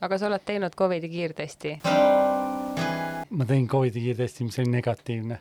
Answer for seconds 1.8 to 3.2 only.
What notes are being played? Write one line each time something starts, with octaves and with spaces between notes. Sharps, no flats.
G3 C4 D4 D#4 B4 F5
E3 G#4 B4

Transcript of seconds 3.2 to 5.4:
ma tegin Covidi kiirtesti, mis oli negatiivne.